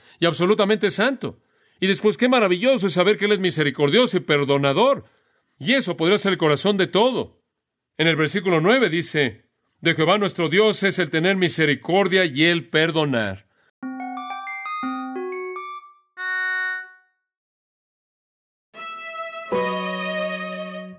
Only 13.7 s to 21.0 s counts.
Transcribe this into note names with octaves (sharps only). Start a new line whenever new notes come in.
C4
F#5
D6
G5
C7
D#6
C4
F#4
C#7
D6
F#4
E5
F#3 B4 C#5 D#5 C#6